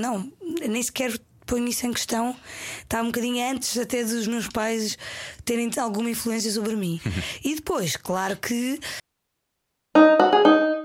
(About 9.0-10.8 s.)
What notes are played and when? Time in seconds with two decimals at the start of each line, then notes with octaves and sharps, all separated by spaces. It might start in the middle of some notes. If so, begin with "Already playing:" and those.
9.95 D#4
10.20 F#4
10.33 G#4
10.45 D#4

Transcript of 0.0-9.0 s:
Não, nem sequer ponho isso em questão. Está um bocadinho antes até dos meus pais terem alguma influência sobre mim. E depois, claro que